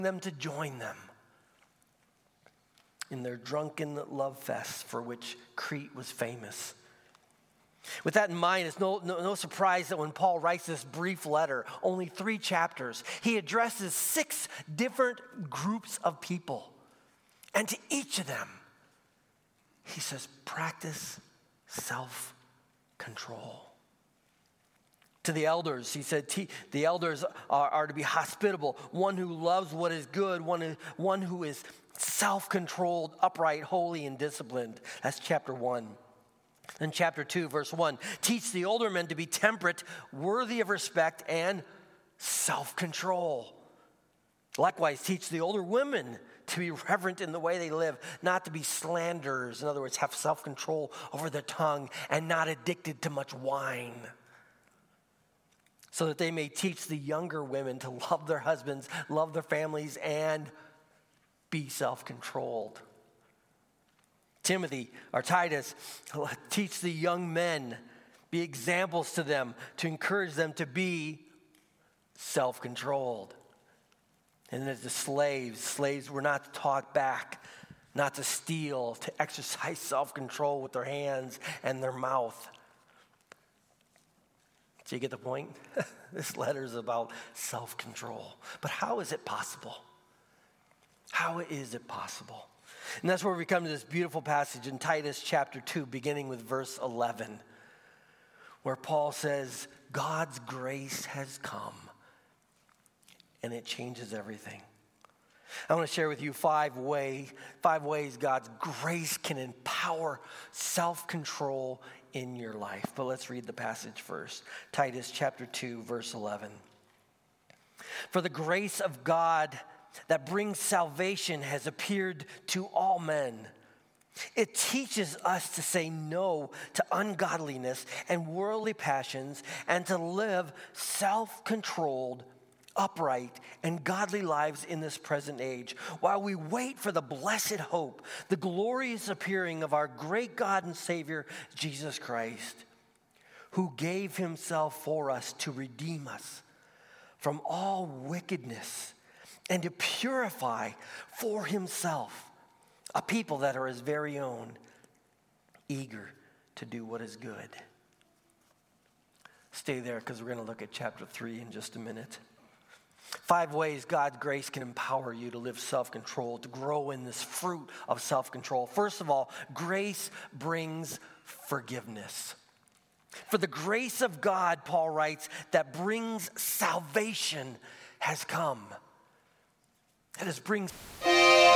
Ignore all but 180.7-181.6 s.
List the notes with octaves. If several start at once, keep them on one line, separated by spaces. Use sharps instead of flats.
F4 C5 D#5 G5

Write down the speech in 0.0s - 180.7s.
them to join them in their drunken love fest for which Crete was famous. With that in mind, it's no, no, no, surprise that when Paul writes this brief letter, only three chapters, he addresses six different groups of people. And to each of them, he says, practice self control. To the elders, he said, the elders are, are, to be hospitable, one who loves what is good, one one who is self controlled, upright, holy, and disciplined. That's chapter one. In chapter 2, verse 1, teach the older men to be temperate, worthy of respect, and self control. Likewise, teach the older women to be reverent in the way they live, not to be slanderers. In other words, have self control over their tongue and not addicted to much wine. So that they may teach the younger women to love their husbands, love their families, and be self controlled. Timothy or Titus, teach the young men, be examples to them to encourage them to be self controlled. And then the slaves, slaves were not to talk back, not to steal, to exercise self control with their hands and their mouth. Do you get the point? this letter is about self control. But how is it possible? How is it possible? And that's where we come to this beautiful passage in Titus chapter 2, beginning with verse 11, where Paul says, God's grace has come and it changes everything. I want to share with you five, way, five ways God's grace can empower self control in your life. But let's read the passage first Titus chapter 2, verse 11. For the grace of God that brings salvation has appeared to all men. It teaches us to say no to ungodliness and worldly passions and to live self controlled, upright, and godly lives in this present age while we wait for the blessed hope, the glorious appearing of our great God and Savior, Jesus Christ, who gave himself for us to redeem us from all wickedness and to purify for himself a people that are his very own, eager to do what is good. Stay there because we're going to look at chapter 3 in just a minute. Five ways God's grace can empower you to live self control, to grow in this fruit of self control. First of all, grace brings forgiveness. For the grace of God, Paul writes, that brings salvation has come. That is, brings